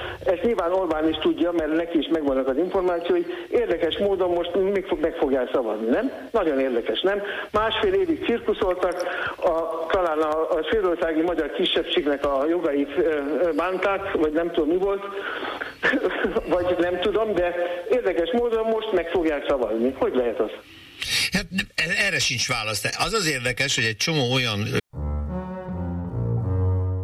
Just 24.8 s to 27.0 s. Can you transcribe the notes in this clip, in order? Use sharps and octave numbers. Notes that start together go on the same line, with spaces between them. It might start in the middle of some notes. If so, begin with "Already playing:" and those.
D2
F#3
F2
A#1
F#2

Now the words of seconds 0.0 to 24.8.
ezt nyilván Orbán is tudja, mert neki is megvannak az információi, érdekes módon most még fog, meg fogják szavazni, nem? Nagyon érdekes, nem? Másfél évig cirkuszoltak, a, talán a, a svédországi magyar kisebbségnek a jogait bánták, vagy nem tudom mi volt, vagy nem tudom, de érdekes módon most meg fogják szavazni. Hogy lehet az? Hát erre sincs válasz. De az az érdekes, hogy egy csomó olyan